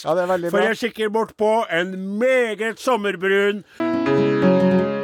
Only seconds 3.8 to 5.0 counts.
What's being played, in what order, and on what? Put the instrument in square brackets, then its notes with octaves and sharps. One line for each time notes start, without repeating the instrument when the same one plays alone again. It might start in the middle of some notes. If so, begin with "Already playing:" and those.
Already playing: [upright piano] B2 E4
[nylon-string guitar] C#4
[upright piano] C#3
[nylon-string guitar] G#3
[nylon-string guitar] F#3 [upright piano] C#4
[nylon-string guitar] F#3
F#3
G#3